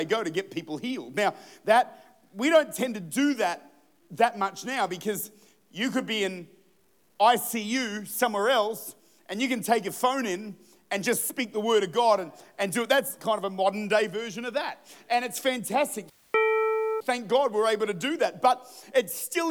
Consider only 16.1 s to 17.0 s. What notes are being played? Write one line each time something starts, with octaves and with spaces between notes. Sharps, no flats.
A4